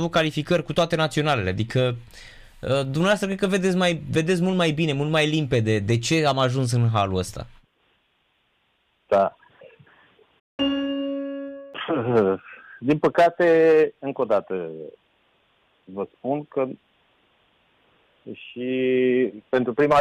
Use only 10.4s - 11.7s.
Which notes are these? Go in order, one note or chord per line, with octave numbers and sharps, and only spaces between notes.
C#4 F7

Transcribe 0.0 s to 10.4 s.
avut calificări cu toate naționalele, adică uh, dumneavoastră cred că vedeți, mai, vedeți mult mai bine, mult mai limpede de ce am ajuns în halul ăsta. Da.